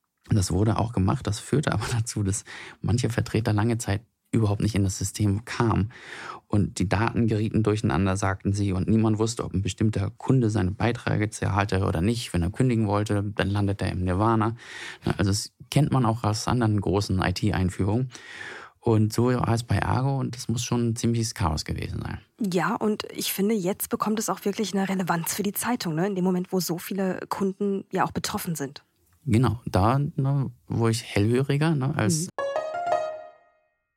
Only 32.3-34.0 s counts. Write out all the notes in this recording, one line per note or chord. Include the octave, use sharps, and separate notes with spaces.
C#5
D#5
F5
F5
D#5